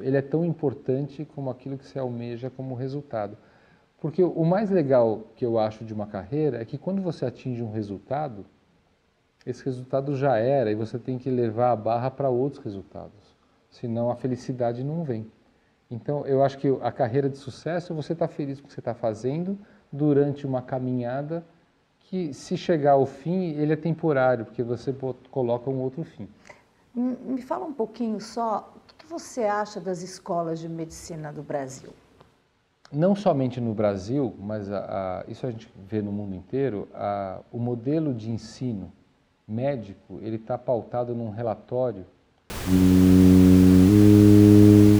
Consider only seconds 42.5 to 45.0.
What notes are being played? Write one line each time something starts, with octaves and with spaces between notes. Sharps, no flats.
F#2
G#2